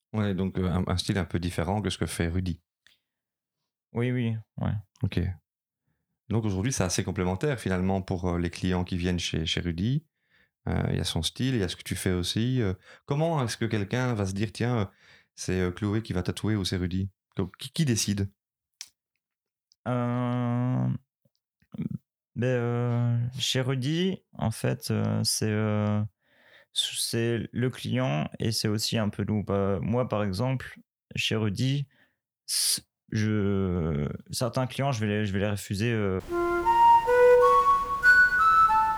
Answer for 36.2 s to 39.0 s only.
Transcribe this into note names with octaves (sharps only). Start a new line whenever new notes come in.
F4
A#5
B4
C#6
F#6
E6
A5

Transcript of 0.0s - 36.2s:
Ouais, donc euh, un, un style un peu différent que ce que fait Rudy. Oui, oui, ouais. Ok. Donc aujourd'hui, c'est assez complémentaire finalement pour les clients qui viennent chez, chez Rudy. Euh, Il y a son style, il y a ce que tu fais aussi. Euh, comment est-ce que quelqu'un va se dire, tiens, c'est Chloé qui va tatouer ou c'est Rudy? Qui, qui décide? Euh, ben, euh, chez Rudy, en fait, euh, c'est le client et c'est aussi un peu nous. Bah, moi, par exemple, chez Rudy, certains clients, je vais les, je vais les refuser